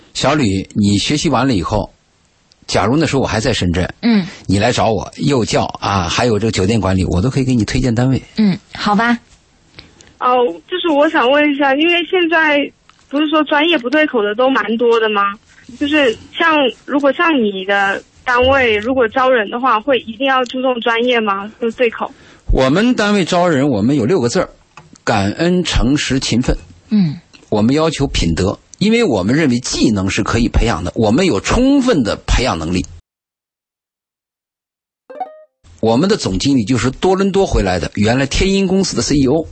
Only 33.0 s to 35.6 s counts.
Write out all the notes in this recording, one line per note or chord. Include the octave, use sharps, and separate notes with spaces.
C5
D5
F#5
D#5